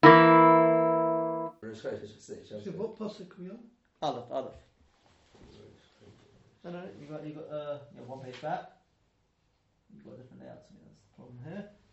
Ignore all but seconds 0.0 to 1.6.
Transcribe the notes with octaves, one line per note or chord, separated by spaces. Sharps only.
E3 A#3 E4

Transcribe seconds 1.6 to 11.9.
Rosh Chodesh, six. So what pasuk are we on? Aleph, Aleph. No, no, you got, you got, uh, you got one page back. You've got a different layout, so that's the problem here.